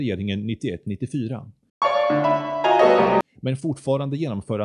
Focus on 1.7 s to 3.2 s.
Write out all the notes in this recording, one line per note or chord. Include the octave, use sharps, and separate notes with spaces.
C#5 D5 F5 A5 C#6
D3
E5 B5
F4 F#4 D#5 F5 G#5 A#5
G3 B3 F#4 A4 C#5 D#5
C2 F#3 G3 D#6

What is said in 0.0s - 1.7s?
regeringen 91-94